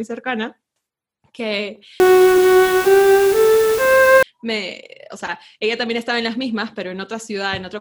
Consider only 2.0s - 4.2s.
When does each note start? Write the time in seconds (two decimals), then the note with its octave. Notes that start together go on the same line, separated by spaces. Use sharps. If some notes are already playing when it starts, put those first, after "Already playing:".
Already playing: F#4
2.40 F#4
2.88 G4
3.35 A4
3.81 C5